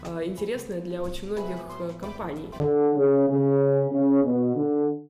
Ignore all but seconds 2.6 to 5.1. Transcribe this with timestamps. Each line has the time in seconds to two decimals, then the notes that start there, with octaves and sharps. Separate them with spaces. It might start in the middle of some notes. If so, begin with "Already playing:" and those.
Already playing: D3
2.96 C#3
3.28 C#3
3.91 C#3
4.24 B2
4.55 D3